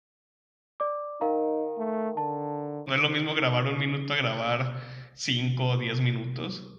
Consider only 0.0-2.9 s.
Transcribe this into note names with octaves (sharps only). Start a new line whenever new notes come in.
D5 D6
D#3 D#4 A#4 F5 A#5
A3
D3 A5